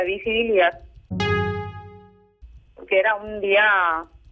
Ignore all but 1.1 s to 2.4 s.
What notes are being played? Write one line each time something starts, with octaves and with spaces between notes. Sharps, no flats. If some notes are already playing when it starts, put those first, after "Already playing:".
Already playing: G#1 F#2 F#3
G#4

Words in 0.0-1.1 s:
visibilidad